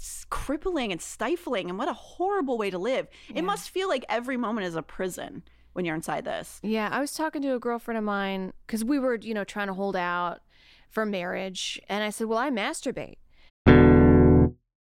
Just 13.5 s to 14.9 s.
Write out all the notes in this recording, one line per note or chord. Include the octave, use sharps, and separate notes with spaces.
E1 B2 D3